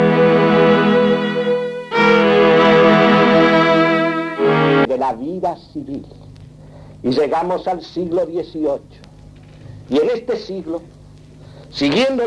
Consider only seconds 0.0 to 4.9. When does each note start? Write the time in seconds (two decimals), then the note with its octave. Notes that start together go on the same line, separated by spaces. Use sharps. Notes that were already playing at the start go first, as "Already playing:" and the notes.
Already playing: E3 G#3 B3
0.11 B4
1.95 E3 G#3 B3 A#4
2.25 G#4
2.56 E4
2.87 E4
4.40 D#3 A#3 C#4 G#4